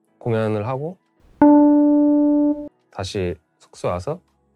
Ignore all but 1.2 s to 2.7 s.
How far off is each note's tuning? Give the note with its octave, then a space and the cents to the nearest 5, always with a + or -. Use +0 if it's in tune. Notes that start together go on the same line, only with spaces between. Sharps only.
D4 +0